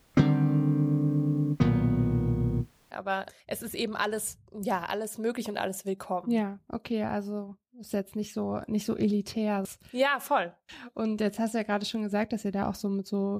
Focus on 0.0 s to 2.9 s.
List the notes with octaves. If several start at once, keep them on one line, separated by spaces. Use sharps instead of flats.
D3 D#3 G3 C4
B1 A#2 D#3 B3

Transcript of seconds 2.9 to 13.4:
aber es ist eben alles, ja, alles möglich und alles willkommen. Ja, okay, also ist jetzt nicht so nicht so elitär. Ja, voll. Und jetzt hast du ja gerade schon gesagt, dass ihr da auch so mit so